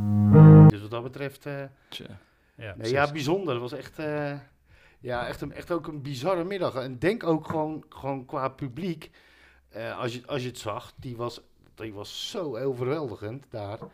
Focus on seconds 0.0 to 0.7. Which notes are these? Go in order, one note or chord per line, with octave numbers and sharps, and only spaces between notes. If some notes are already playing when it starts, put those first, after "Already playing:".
Already playing: G#2
D#3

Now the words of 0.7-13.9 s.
Dus wat dat betreft... Ja, nee, ja, bijzonder. Dat was echt... Ja, echt, een, echt ook een bizarre middag. En denk ook gewoon, gewoon qua publiek, uh, als, je, als je het zag, die was, die was zo overweldigend daar.